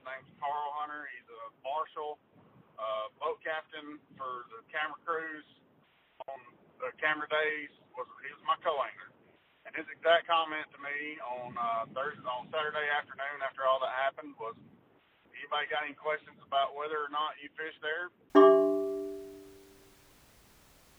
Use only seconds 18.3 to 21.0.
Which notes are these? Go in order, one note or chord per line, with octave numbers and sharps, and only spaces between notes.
D4 G4 E5 C6 D6